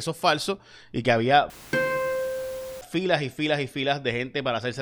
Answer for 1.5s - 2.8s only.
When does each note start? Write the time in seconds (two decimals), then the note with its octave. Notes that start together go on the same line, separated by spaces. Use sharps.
1.73 C5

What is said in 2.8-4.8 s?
filas y filas y filas de gente para hacerse